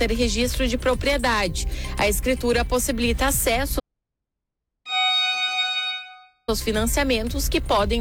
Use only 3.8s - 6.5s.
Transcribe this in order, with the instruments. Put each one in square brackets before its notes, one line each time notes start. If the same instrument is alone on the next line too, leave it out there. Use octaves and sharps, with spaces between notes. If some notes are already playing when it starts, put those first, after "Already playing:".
[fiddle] F#5 D#6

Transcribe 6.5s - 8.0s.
aos financiamentos que podem